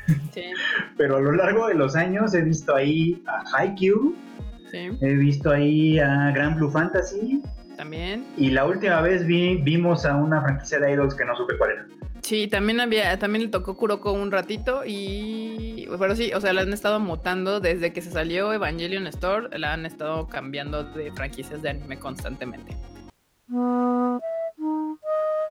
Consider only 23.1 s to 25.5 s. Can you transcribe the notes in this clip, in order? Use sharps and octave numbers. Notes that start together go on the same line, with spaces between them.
B3
E5
D#4
D#5